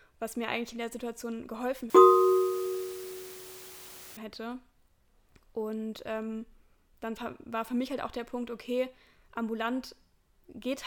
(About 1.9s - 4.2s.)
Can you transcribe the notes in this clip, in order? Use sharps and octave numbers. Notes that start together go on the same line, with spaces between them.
F#4 A#4 D#6